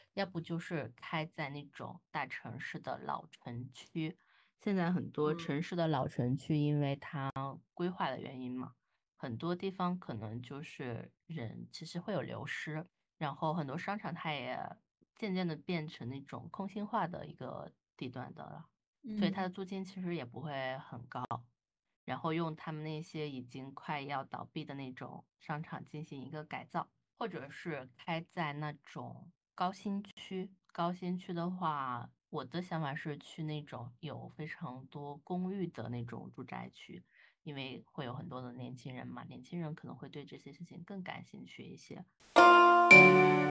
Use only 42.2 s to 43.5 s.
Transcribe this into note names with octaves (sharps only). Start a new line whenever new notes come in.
A#3 F4
D3 F#3 D4 D7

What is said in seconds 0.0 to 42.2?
要不就是开在那种大城市的老城区。现在很多城市的老城区，因为它规划的原因嘛，很多地方可能就是人其实会有流失，然后很多商场它也渐渐的变成那种空心化的一个地段的了，所以它的租金其实也不会很高。然后用他们那些已经快要倒闭的那种商场进行一个改造，或者是开在那种高新区。高新区的话。我的想法是去那种有非常多公寓的那种住宅区，因为会有很多的年轻人嘛，年轻人可能会对这些事情更感兴趣一些。